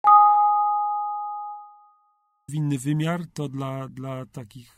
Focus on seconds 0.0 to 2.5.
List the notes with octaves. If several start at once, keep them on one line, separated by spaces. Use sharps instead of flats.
G#5 D#6